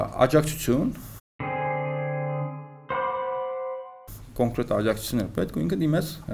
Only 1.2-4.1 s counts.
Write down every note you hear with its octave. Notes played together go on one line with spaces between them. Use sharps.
D3 C4 G#4
C5 F#5 B5 D6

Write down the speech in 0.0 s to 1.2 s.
աջակցություն,